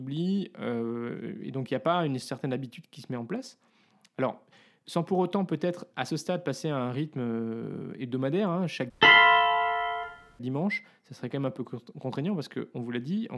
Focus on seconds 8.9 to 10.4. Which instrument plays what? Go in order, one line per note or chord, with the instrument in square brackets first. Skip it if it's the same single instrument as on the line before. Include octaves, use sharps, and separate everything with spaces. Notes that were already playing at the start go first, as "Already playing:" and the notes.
[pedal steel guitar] A4 F5 B5 C6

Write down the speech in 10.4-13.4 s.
dimanche, ça serait quand même un peu con- contraignant parce qu'on vous l'a dit, en